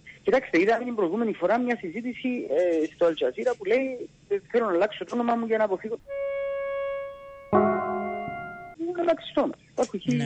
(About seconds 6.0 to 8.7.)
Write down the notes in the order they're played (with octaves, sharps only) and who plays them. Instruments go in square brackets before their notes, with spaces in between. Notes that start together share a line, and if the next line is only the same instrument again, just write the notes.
[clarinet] C#5
[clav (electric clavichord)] G#3 F#4 E5 [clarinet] F5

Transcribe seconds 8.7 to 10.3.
Δεν να αλλάξει το όνομα. Υπάρχουν χίλιοι ναι.